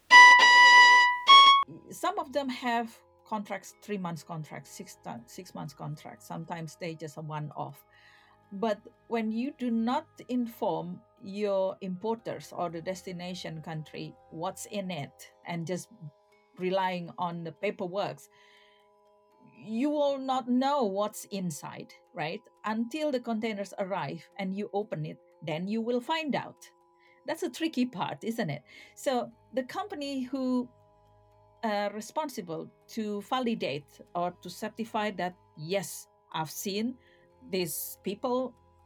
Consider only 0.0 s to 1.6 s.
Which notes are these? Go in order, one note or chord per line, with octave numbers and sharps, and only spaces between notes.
B5
B5
C#6